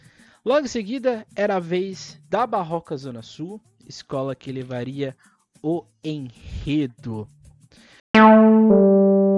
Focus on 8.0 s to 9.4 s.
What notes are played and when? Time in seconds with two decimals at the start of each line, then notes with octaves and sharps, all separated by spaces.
8.14 A3
8.70 G3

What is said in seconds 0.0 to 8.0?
Logo em seguida era a vez da Barroca Zona Sul, escola que levaria o enredo